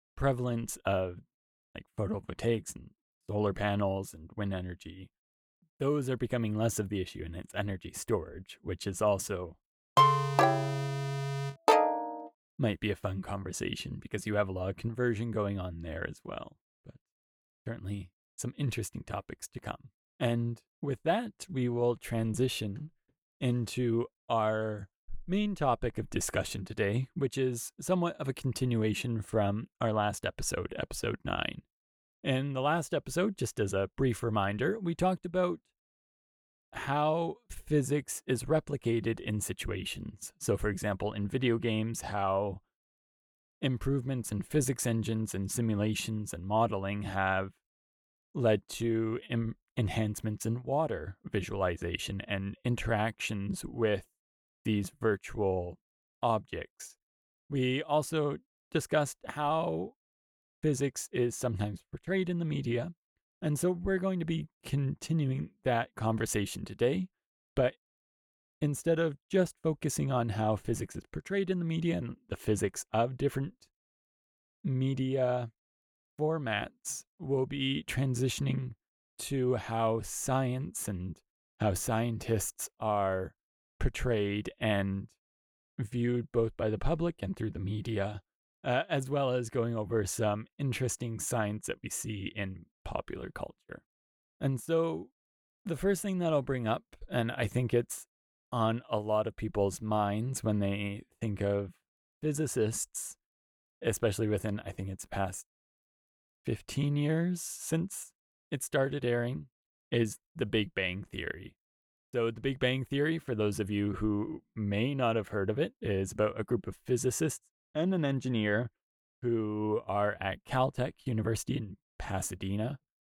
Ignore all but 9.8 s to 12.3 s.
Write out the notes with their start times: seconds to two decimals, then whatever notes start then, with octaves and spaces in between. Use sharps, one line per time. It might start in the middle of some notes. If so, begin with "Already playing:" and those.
9.97 C#3 A4 C6
10.39 E4 G4 C#5 G5
11.68 A#3 D4 D#4 A4 D#5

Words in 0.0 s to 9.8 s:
prevalence of like photovoltaics and solar panels and wind energy, those are becoming less of the issue and it's energy storage, which is also